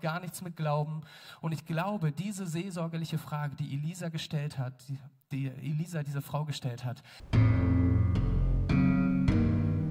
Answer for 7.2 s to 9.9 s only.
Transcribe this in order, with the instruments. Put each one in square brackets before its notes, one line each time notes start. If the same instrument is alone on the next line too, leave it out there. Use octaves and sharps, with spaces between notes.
[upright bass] A1 C4 [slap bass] F2 A2
[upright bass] F1
[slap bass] C#3 [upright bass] F#3 C4
[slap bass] G2 [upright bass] D#3 A#3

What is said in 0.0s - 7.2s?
gar nichts mit Glauben. Und ich glaube, diese seelsorgerliche Frage, die Elisa gestellt hat, die, die Elisa, diese Frau gestellt hat,